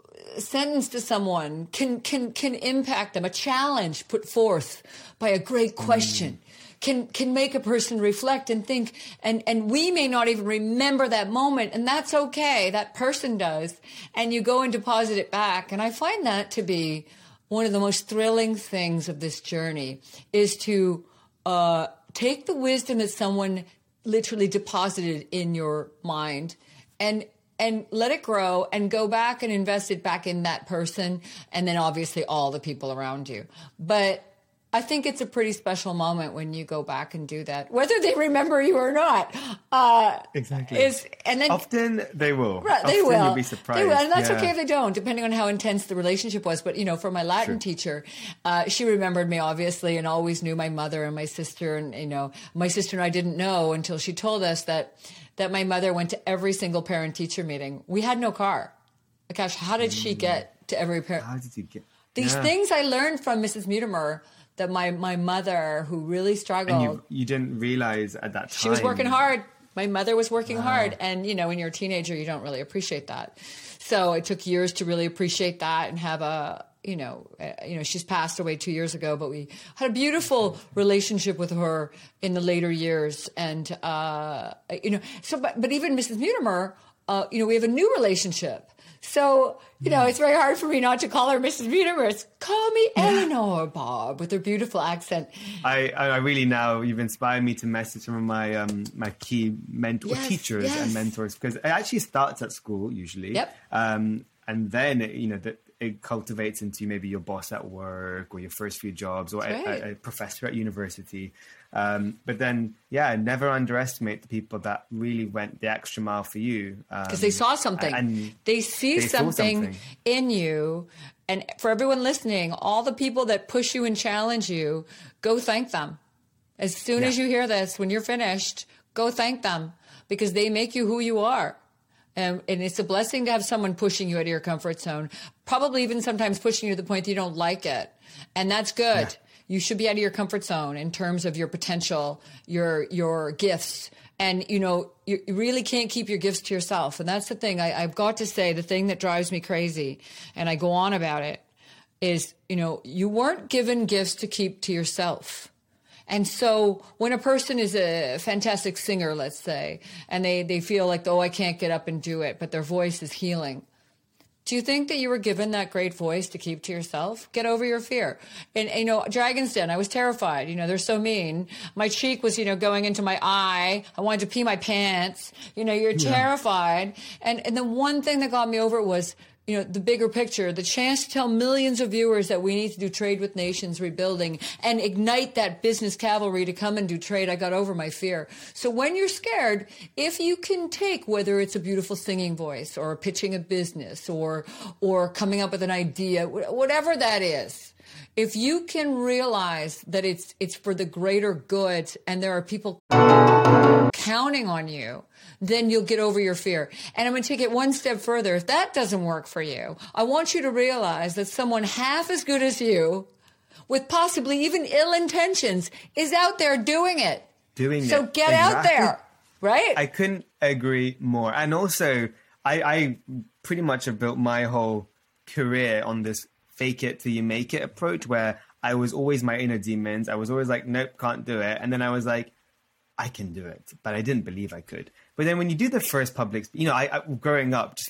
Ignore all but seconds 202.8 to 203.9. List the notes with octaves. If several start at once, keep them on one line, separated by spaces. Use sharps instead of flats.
B2 D3 D4 F#4
E4 G#4
F#4 A4
B2 D3 A3 C#4
A3 C#4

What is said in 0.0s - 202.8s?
sentence to someone can can can impact them. A challenge put forth by a great question. Mm. Can, can make a person reflect and think, and, and we may not even remember that moment, and that's okay. That person does. And you go and deposit it back. And I find that to be one of the most thrilling things of this journey is to, uh, take the wisdom that someone literally deposited in your mind and and let it grow and go back and invest it back in that person and then obviously all the people around you. But I think it's a pretty special moment when you go back and do that, whether they remember you or not. Uh, exactly. Is and then often they will. Right, they often will. You'll be surprised. They will, and that's yeah. okay if they don't, depending on how intense the relationship was. But you know, for my Latin teacher, uh, she remembered me obviously, and always knew my mother and my sister, and you know, my sister and I didn't know until she told us that that my mother went to every single parent teacher meeting. We had no car. Gosh, how did she mm. get to every parent? How did you get? These yeah. things I learned from Mrs. Mutimer that my, my mother, who really struggled. And you, you didn't realize at that time. She was working hard. My mother was working wow. hard. And, you know, when you're a teenager, you don't really appreciate that. So it took years to really appreciate that and have a, you know, uh, you know, she's passed away two years ago, but we had a beautiful relationship with her in the later years. And, uh, you know, so, but, but even Mrs. Mutimer, uh, you know, we have a new relationship. So, you know, it's very hard for me not to call her Mrs. Universe. Call me Eleanor Bob with her beautiful accent. I, I really now you've inspired me to message some of my um, my key mentor yes, teachers yes. and mentors because it actually starts at school usually. Yep. Um, and then you know the, it cultivates into maybe your boss at work or your first few jobs or a, a, professor at university. Um, but then, yeah, never underestimate the people that really went the extra mile for you because um, they saw something. And they see they something, something in you. And for everyone listening, all the people that push you and challenge you, go thank them. As soon yeah. as you hear this, when you're finished, go thank them because they make you who you are. Um, and it's a blessing to have someone pushing you out of your comfort zone, probably even sometimes pushing you to the point that you don't like it. And that's good. Yeah. You should be out of your comfort zone in terms of your potential, your, your gifts. And, you know, you really can't keep your gifts to yourself. And that's the thing I, I've got to say, the thing that drives me crazy, and I go on about it, is, you know, you weren't given gifts to keep to yourself. And so when a person is a fantastic singer, let's say, and they, they feel like, oh, I can't get up and do it, but their voice is healing. Do you think that you were given that great voice to keep to yourself? Get over your fear. And, you know, Dragon's Den, I was terrified. You know, they're so mean. My cheek was, you know, going into my eye. I wanted to pee my pants. You know, you're yeah. terrified. And, and the one thing that got me over it was you know, the bigger picture, the chance to tell millions of viewers that we need to do trade with nations rebuilding and ignite that business cavalry to come and do trade. I got over my fear. So when you're scared, if you can take whether it's a beautiful singing voice or pitching a business or, or coming up with an idea, whatever that is, if you can realize that it's it's for the greater good and there are people